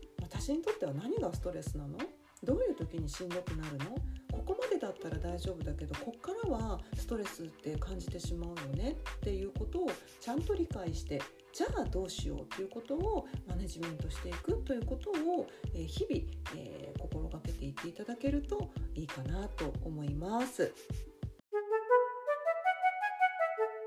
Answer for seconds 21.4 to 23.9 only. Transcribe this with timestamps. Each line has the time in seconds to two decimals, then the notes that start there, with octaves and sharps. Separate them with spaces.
21.52 G#4
21.70 A4
21.89 B4
22.27 D5
22.45 E5
22.64 F#5
22.82 F#5
23.01 G#5
23.19 F#5
23.39 E5
23.57 A4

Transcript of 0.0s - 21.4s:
私にとっては何がストレスなの？どういう時にしんどくなるの？ここまでだったら大丈夫だけどこっからはストレスって感じてしまうよねっていうことをちゃんと理解してじゃあどうしようっていうことをマネジメントしていくということを日々、えー、心がけていっていただけるといいかなと思います。